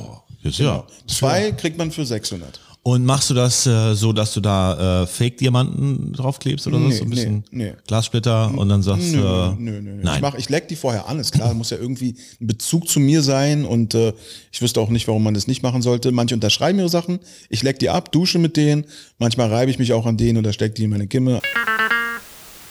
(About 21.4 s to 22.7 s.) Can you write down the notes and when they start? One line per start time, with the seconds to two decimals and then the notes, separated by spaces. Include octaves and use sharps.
21.44 C#5
21.56 A#3
21.67 A3
21.79 A3
21.91 A#3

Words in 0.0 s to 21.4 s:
boah. Jetzt, ja. Zwei kriegt man für 600. Und machst du das äh, so, dass du da äh, Fake-Diamanten draufklebst oder Nee, so? so ein bisschen nee, nee. Glassplitter und dann sagst du. Nö, äh, nö, nö, nö. Nein. Ich, mach, ich leck die vorher an, ist klar, muss ja irgendwie ein Bezug zu mir sein und äh, ich wüsste auch nicht, warum man das nicht machen sollte. Manche unterschreiben ihre Sachen, ich leck die ab, dusche mit denen, manchmal reibe ich mich auch an denen oder steck die in meine Kimme.